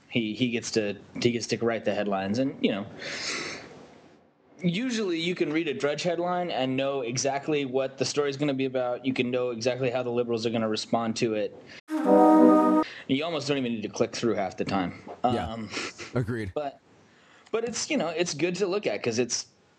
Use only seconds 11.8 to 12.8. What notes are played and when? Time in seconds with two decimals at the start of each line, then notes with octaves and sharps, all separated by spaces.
11.89 D#4
11.98 C4
12.04 G3 B3 D#4
12.37 G3 B3